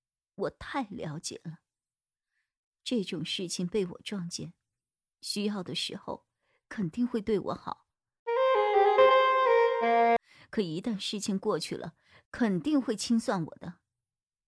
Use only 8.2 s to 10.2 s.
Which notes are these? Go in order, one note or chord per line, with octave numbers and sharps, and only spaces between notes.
A#4
C5
G#4
G4
G#4
C5
C5
A#4
A#3